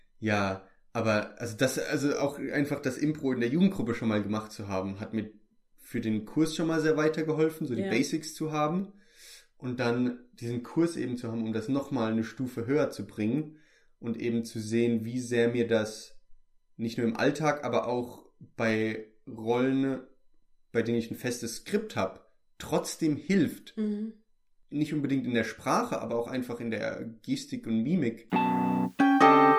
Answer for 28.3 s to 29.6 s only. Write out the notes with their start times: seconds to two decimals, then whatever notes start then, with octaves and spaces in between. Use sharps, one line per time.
28.33 F#2 B2 A5
29.00 C#4 G5
29.20 D3 C4 C#4 G4 A4 D#5